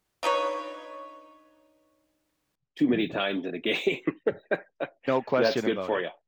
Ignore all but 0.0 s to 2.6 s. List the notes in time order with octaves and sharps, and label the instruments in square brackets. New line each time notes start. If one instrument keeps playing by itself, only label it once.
[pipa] D4 D#4 B4 C#5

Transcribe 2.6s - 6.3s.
too many times in a game. no question. That's good for it.